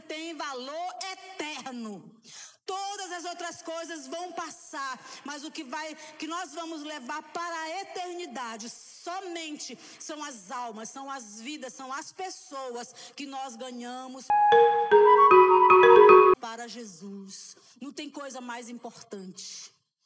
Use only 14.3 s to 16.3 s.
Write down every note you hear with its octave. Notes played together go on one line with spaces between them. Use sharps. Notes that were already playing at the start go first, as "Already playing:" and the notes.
Already playing: G#5
A#4
G#4 A#5
B5
C#6
F#4 B5
A#5
B5
F#4 C#6
B5
A#4
A#5
G#4 B5
F#4 C#6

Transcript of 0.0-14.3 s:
tem valor eterno. Todas as outras coisas vão passar, mas o que vai, que nós vamos levar para a eternidade, somente são as almas, são as vidas, são as pessoas que nós ganhamos